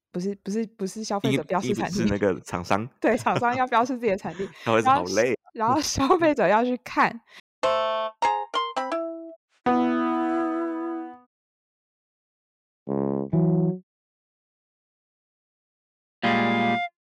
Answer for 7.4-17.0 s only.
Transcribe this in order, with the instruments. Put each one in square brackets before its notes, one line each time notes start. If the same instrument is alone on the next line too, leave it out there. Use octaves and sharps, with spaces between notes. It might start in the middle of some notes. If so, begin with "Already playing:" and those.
[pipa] A3 C5
G#4 C5 A#5
A#4 C6
C4 B5
E4
[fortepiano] B3 [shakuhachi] E4
[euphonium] C#2
[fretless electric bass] E3 [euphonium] F#3
[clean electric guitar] A#2 G3 G#3 [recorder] F5